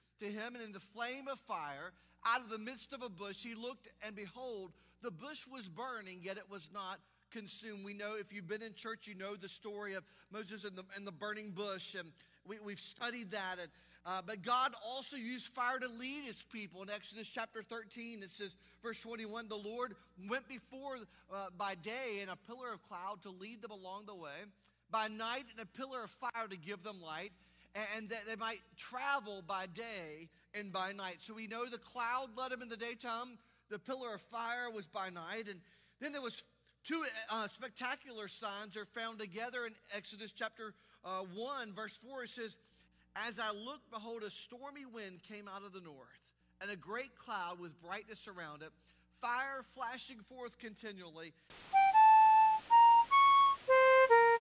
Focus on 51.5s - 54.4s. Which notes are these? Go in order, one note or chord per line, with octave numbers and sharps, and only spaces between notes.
G5
A5
A#5
C#6
C5
A#4